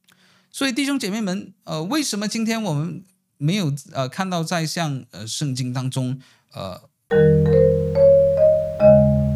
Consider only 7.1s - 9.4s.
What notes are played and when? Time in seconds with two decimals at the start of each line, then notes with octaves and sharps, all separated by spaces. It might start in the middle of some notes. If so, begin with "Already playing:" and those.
7.11 F2 D#3 G3 A#4
7.46 A#4
7.53 C5
7.95 C#5
8.37 D#5
8.80 D#2 C#3 G#3 D#5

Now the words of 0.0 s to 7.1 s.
所以弟兄姐妹们，呃，为什么今天我们没有呃看到在像呃圣经当中呃